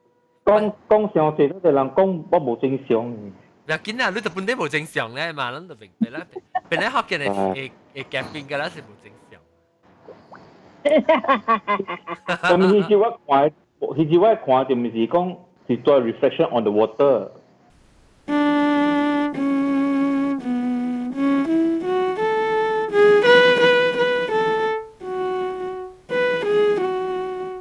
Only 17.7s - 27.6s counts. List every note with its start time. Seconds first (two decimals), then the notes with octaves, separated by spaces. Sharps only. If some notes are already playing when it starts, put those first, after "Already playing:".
18.30 D4
19.36 C#4
20.42 B3
21.14 C#4
21.49 E4
21.85 F#4
22.20 A4
22.92 G#4
23.26 B4
23.62 B4
23.98 B4
24.32 A4
25.04 F#4
26.11 B4
26.46 G#4
26.81 F#4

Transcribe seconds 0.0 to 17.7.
讲讲上次都系人讲我冇正常。唔要紧啊！你就本地冇正常咧嘛，咱就明白啦。本来学嘅系诶诶夹边嘅啦，是冇正常。咁佢叫我看，佢叫我看就唔是讲。saw reflection on the water